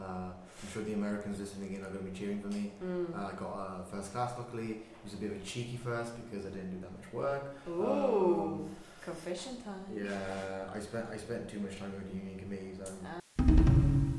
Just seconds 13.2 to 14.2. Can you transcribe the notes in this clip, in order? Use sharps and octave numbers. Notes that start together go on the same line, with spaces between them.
C4
D#4
E4
C#3